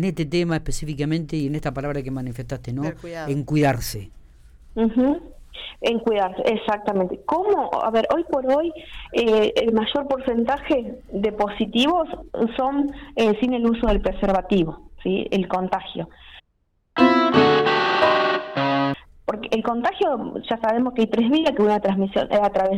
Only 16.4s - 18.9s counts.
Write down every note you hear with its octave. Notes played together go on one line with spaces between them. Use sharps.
B3 C4 E4 F4
D3 A3 F#4 G#4 F#5
D4 F#4 G4
D#5 B5 C6
C#3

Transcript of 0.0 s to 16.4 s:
este tema específicamente y en esta palabra que manifestaste, ¿no? En cuidarse. En cuidarse, exactamente. ¿Cómo? A ver, hoy por hoy eh, el mayor porcentaje de positivos son eh, sin el uso del preservativo, ¿sí? El contagio